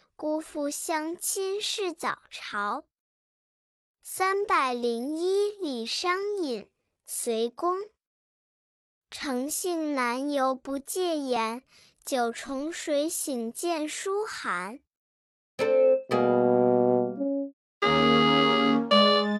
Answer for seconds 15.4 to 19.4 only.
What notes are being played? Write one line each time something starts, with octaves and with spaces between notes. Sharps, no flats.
C4 D4 A4
B2 G3 A#3 G#4
C#4
D#2 A#3 C#4 G#4
G#3 D5 A6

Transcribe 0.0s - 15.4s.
辜负相亲是早朝。三百零一里商隐，随公。诚信难游不戒严，九重水醒见书寒。